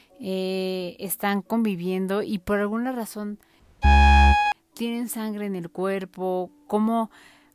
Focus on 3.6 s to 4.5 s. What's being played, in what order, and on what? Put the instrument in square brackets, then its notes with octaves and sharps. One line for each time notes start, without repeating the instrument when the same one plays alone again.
[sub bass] C#2 [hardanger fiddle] G#5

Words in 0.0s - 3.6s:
eh, están conviviendo y por alguna razón